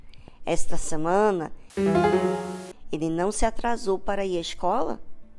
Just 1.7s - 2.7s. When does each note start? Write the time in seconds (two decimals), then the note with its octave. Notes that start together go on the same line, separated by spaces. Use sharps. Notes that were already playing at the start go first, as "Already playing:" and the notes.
1.77 G3
1.86 E3
1.95 F4
2.04 G#4
2.13 F#3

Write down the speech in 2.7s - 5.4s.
ele não se atrasou para ir à escola?